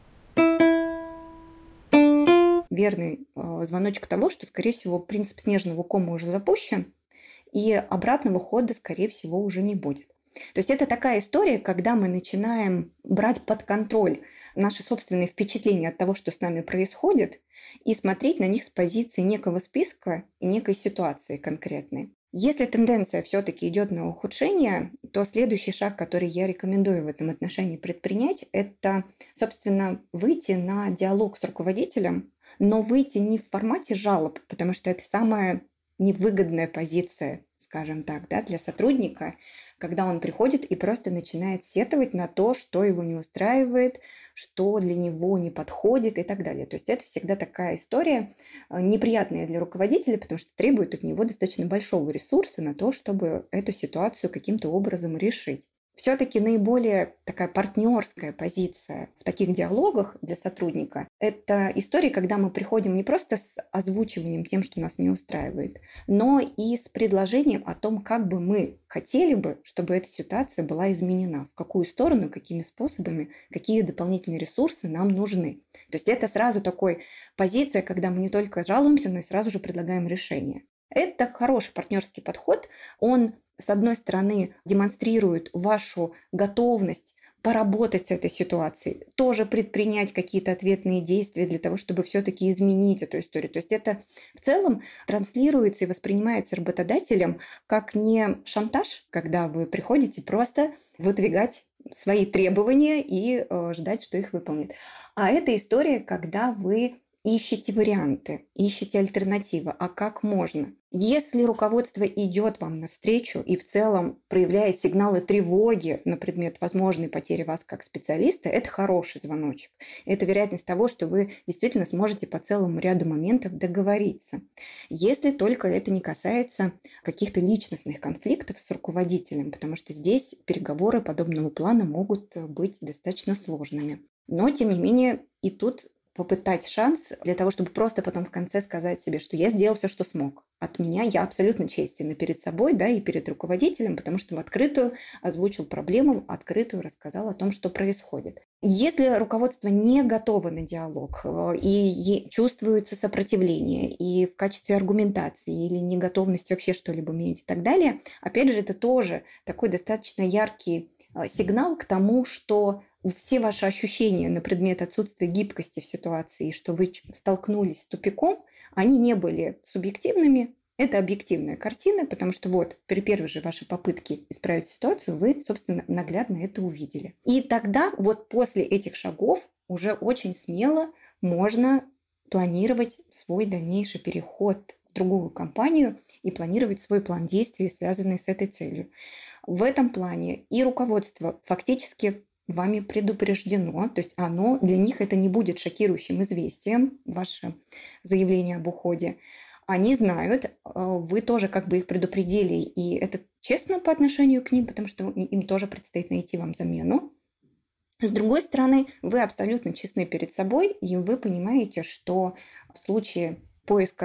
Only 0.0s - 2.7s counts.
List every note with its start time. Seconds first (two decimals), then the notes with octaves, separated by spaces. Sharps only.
0.38 E4
0.60 E4
1.93 D4
2.27 F4